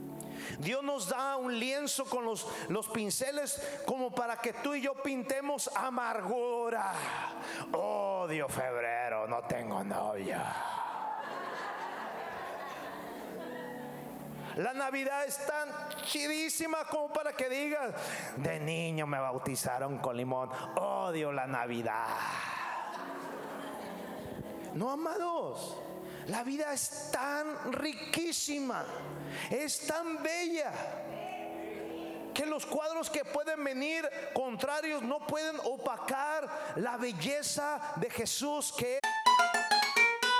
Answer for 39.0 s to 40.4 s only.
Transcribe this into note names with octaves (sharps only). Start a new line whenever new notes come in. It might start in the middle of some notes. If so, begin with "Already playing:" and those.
A5
B5
F5
A5
G#5
C#6
A#4
B4